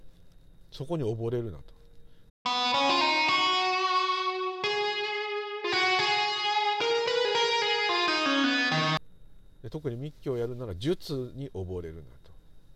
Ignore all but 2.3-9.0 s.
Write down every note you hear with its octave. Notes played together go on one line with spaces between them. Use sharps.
B3
C#4
F4
D#4
F#4
G#4
F4
F#4
G#4
A#4
B4
G#4
A#4
G#4
F4
D#4
C#4
B3
D#3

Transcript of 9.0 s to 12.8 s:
で特に密教をやるなら術に溺れるなと。